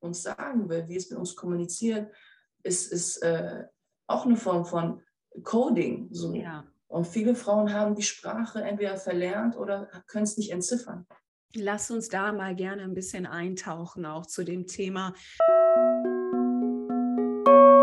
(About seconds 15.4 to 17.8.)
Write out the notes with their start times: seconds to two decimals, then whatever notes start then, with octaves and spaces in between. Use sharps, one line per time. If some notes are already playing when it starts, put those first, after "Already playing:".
Already playing: E5 E6
15.48 F#4
15.76 B3
16.05 F#4
16.33 B3
16.62 G#4
16.90 B3
17.18 G#4
17.46 B3 C#5 C#6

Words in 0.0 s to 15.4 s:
uns sagen will, wie es mit uns kommuniziert, ist, ist äh, auch eine Form von Coding. So. Ja. Und viele Frauen haben die Sprache entweder verlernt oder können es nicht entziffern. Lass uns da mal gerne ein bisschen eintauchen, auch zu dem Thema,